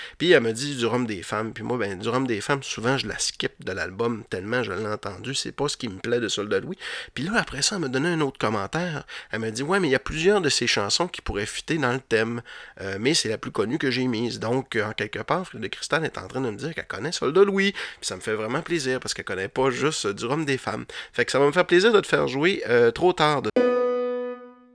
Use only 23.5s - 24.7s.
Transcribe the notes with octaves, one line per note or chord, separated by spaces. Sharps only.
B3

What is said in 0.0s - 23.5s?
Puis elle me dit du rhum des femmes. Puis moi, ben, du rhum des femmes, souvent, je la skip de l'album tellement je l'ai entendu. C'est pas ce qui me plaît de Soldat Louis. Puis là, après ça, elle m'a donné un autre commentaire. Elle m'a dit, ouais, mais il y a plusieurs de ces chansons qui pourraient fitter dans le thème. Euh, mais c'est la plus connue que j'ai mise. Donc, en quelque part, de Cristal est en train de me dire qu'elle connaît Soldat Louis. Puis ça me fait vraiment plaisir parce qu'elle connaît pas juste du rhum des femmes. Fait que ça va me faire plaisir de te faire jouer euh, trop tard de